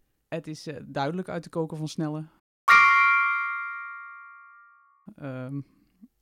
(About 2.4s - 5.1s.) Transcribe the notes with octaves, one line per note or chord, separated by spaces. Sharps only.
C#6 D6 F6 A#6 C7 D7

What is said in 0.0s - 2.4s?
het is uh, duidelijk uit de koker van Snelle.